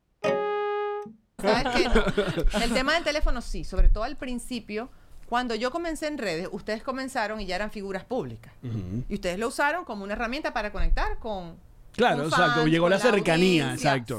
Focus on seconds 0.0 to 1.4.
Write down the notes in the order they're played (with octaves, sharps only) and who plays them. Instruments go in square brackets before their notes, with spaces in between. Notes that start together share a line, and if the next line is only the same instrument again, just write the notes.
[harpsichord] F#3 C#4 D#4 [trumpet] G#4